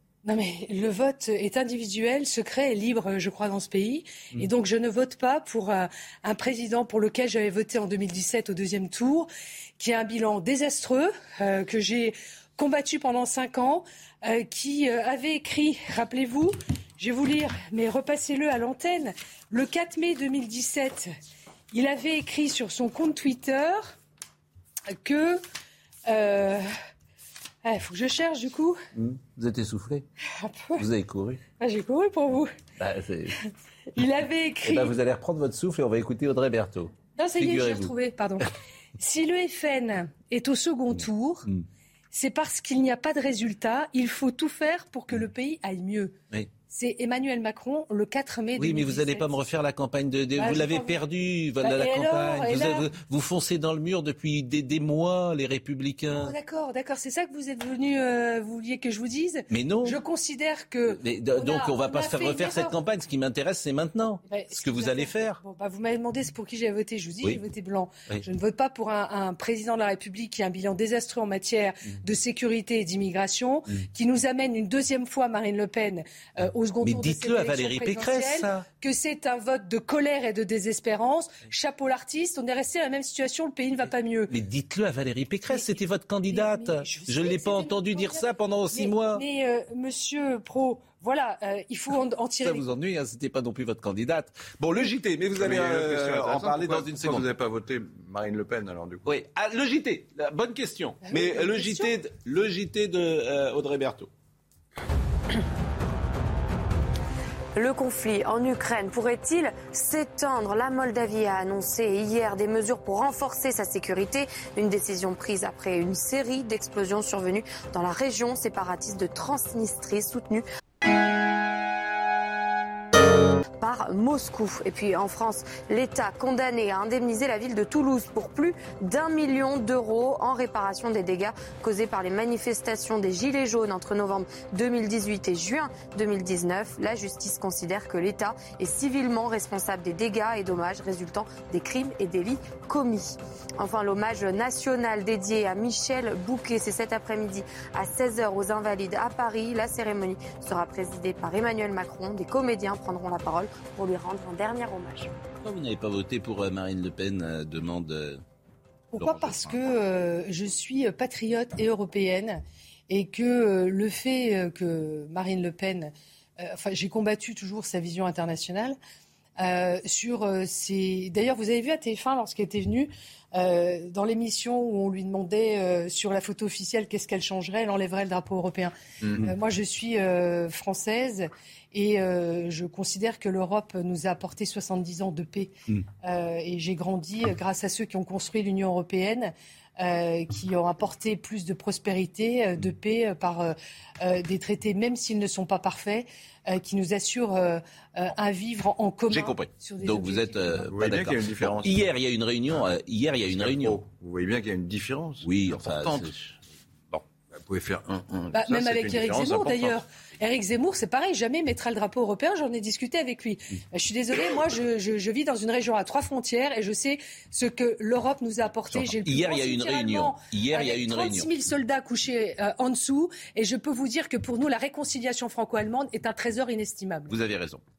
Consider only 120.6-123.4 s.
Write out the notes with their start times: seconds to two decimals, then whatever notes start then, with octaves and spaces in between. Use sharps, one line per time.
120.82 G#3 E4 F#5 G#5 B6
122.93 F#2 C#3 A4 A#4 D5 D#5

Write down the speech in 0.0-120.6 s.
Non mais le vote est individuel, secret et libre, je crois, dans ce pays. Mm. Et donc je ne vote pas pour un, président pour lequel j'avais voté en 2017 au deuxième tour, qui a un bilan désastreux, euh, que j'ai combattu pendant cinq ans, euh, qui euh, avait écrit, rappelez-vous, je vais vous lire, mais repassez-le à l'antenne, le 4 mai 2017, il avait écrit sur son compte Twitter que il ah, faut que je cherche du coup. Hmm. Vous êtes essoufflé Vous avez couru ah, J'ai couru pour vous. Bah, Il avait eh écrit. Ben, vous allez reprendre votre souffle et on va écouter Audrey Berthaud. Non, ça y est, j'ai retrouvé, pardon. si le FN est au second hmm. tour, hmm. c'est parce qu'il n'y a pas de résultat. Il faut tout faire pour que le pays aille mieux. Oui c'est Emmanuel Macron le 4 mai. Oui, mais vous n'allez pas me refaire la campagne de. Bah, vous l'avez perdu, bah, la campagne. vous, foncez dans le mur depuis des, mois, les Républicains. Oh, d'accord, d'accord. C'est ça que vous êtes venu. Euh, vous vouliez que je vous dise? Mais non. Je considère que. donc on, ne va pas faire refaire cette campagne. Ce qui m'intéresse, c'est maintenant. Bah, ce que vous allez faire. Bon, vous m'avez demandé pour qui j'ai voté. Je vous dis, j'ai voté blanc. Je ne vote pas pour un, président de la République qui a un bilan désastreux en matière mmh. de sécurité et d'immigration, mmh. qui nous amène une deuxième fois Marine Le Pen euh, au mais dites-le à Valérie Pécresse, Que c'est un vote de colère et de désespérance. Chapeau l'artiste, on est resté dans la même situation, le pays ne va pas mieux. Mais dites-le à Valérie Pécresse, c'était votre candidate. je ne l'ai pas entendu dire ça pendant six mois. Mais euh, monsieur Pro, voilà, euh, il faut en, tirer. Ça vous ennuie, hein, c'était pas non plus votre candidate. Bon, le JT, mais vous allez euh, en parler dans une seconde. Vous n'avez pas voté Marine Le Pen alors du coup Oui, ah, le JT, bonne question. Ah mais le JT, le JT de Audrey Berthaud. Le conflit en Ukraine pourrait-il s'étendre? La Moldavie a annoncé hier des mesures pour renforcer sa sécurité, une décision prise après une série d'explosions survenues dans la région séparatiste de Transnistrie soutenue